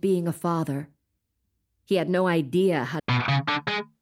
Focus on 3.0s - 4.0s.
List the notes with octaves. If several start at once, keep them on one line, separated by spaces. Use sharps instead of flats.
B2
C#3
D3
G#3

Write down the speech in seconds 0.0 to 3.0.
being a father. He had no idea how